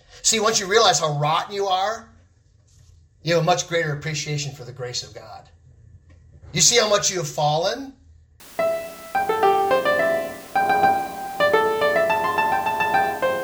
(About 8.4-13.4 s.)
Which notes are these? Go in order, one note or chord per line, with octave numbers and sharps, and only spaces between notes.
E5
G5
A4
G4
C5
D5
E5
G5
G5
G5
D5
A4
D5
E5
A5
C6
A5
G5
A5
A5
G5
C5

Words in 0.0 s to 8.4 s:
See, once you realize how rotten you are, you have a much greater appreciation for the grace of God. You see how much you have fallen?